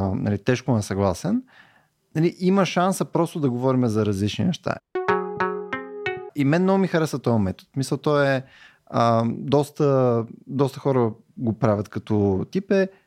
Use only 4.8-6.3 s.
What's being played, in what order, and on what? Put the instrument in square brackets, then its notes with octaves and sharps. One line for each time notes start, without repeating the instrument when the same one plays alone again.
[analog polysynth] F#4
[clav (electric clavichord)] F#3 [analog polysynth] G#4
[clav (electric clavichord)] F#3
C4
F#4